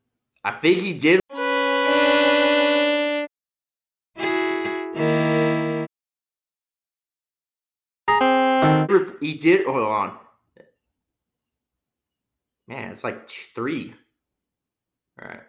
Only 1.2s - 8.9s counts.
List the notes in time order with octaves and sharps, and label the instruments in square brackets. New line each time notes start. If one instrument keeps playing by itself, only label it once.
[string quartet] C#4 B4
[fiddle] D4
[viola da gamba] E4 F#4 G#4
D#3 A#3 E4
[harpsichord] G#4 [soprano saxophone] A#5
[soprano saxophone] C4
[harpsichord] D#3 F#4 A4